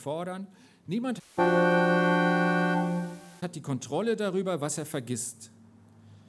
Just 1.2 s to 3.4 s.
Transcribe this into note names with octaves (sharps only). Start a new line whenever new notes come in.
F3 D4 F#4 G5